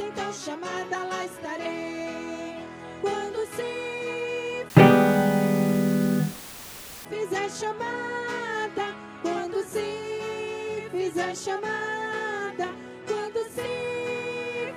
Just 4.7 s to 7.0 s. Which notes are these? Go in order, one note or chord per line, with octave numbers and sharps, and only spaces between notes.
D#3 G3 G#3 B3 G4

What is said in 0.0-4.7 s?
então chamada, lá estarei. Quando se